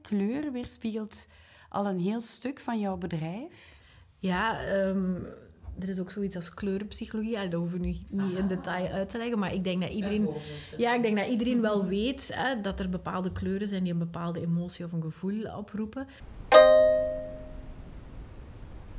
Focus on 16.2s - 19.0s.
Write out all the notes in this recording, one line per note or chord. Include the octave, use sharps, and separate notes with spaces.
C4 D#5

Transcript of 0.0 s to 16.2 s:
Kleuren weerspiegelt al een heel stuk van jouw bedrijf? Ja, um, er is ook zoiets als kleurenpsychologie. dat hoeven we nu niet in detail uit te leggen. Maar ik denk dat iedereen, ja, ik denk dat iedereen wel weet hè, dat er bepaalde kleuren zijn die een bepaalde emotie of een gevoel oproepen.